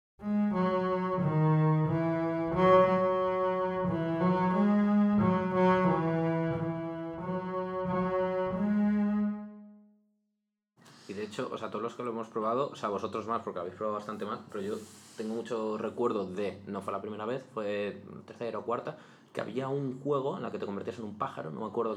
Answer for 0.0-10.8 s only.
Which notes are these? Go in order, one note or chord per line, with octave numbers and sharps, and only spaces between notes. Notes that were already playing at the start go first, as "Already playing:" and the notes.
G#3
F#3
D#3
E3
F#3
F#3
E3
F#3
G#3
F#3
F#3
E3
E3
F#3
F#3
G#3